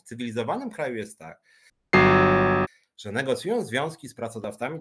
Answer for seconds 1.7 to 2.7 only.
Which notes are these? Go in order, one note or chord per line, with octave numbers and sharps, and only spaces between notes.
G1 F#3 C7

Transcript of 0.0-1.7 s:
cywilizowanym kraju jest tak,